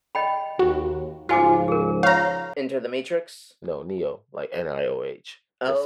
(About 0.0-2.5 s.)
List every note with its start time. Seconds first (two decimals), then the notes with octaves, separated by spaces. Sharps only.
0.15 D#5 G5 B5
0.59 D#2 F#4
1.29 C#2 G#2 F3 F4 F#4 G#5 D6
1.68 G#4 A#4
2.03 C#5 F5 A#5 C#6